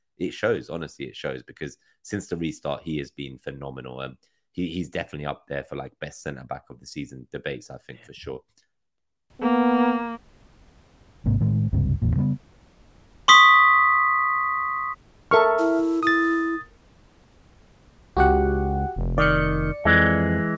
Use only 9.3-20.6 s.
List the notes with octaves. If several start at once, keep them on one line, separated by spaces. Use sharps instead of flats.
A#3 B3
G#1 G#2 C3 A#3
A2 D#3 G#3
F#1 C#2 G2 C3
A1 E2 A#2
C#3 G3 A3 B3
C6 C#6 D#6 B6
A4 A#4 E5 C#6 F6
E4
E4 D#6 A6
C#2 F#4 G4 F#5
F1
D#3 D5 C#7
F2 E3 G#3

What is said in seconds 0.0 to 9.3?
it shows, honestly, it shows because since the restart, he has been phenomenal. Um, he, he's definitely up there for like best centre back of the season debates, I think, for sure.